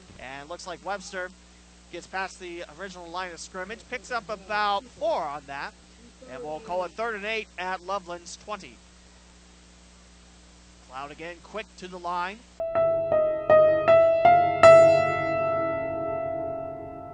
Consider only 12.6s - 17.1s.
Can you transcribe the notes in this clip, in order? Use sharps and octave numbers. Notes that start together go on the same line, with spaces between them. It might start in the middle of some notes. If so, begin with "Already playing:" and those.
Already playing: E5
E5
D#5
D#5
E5
F5
E5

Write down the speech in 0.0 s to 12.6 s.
And looks like Webster gets past the original line of scrimmage, picks up about four on that. And we'll call it third and eight at Loveland's 20. Cloud again quick to the line.